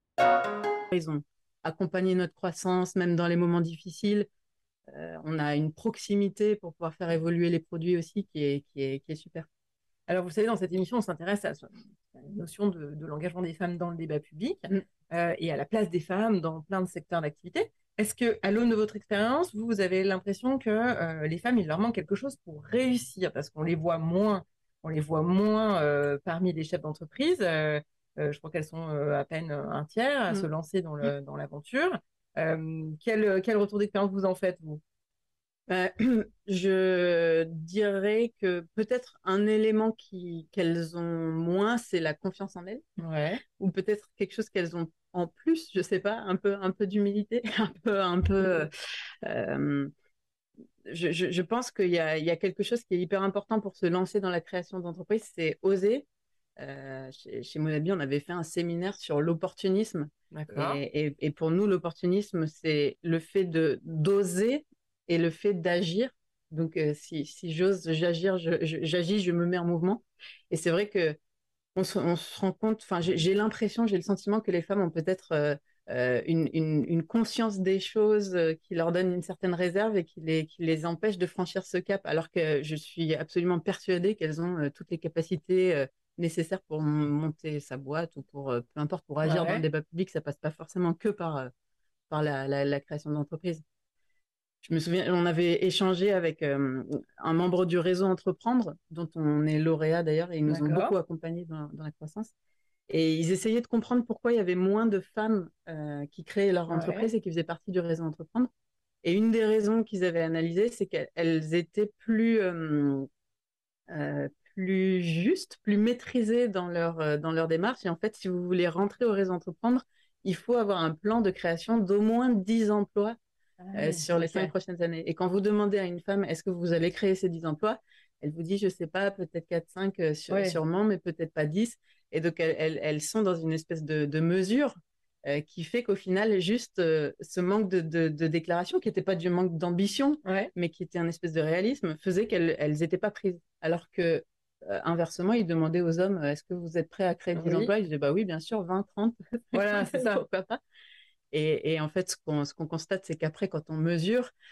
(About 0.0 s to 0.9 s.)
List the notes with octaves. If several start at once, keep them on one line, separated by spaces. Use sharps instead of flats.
F#3 B3 F#4 C#5 D#5 F5
G#3
G#4